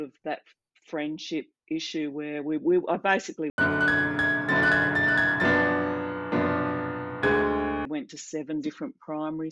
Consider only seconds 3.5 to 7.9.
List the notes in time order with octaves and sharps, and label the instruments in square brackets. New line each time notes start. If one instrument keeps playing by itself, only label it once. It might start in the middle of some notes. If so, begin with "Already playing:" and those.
[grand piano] F#1 F#2 D3 F#6
F#6
G#6
G#6
F#1 F#2 D3 A6
F#6
G#6
A6
F#6
G#6
F#2 F3 B3 D4 A6
F#2 F3 B3 D4
D2 D3 G#3 G#6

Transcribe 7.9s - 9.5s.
went to seven different primary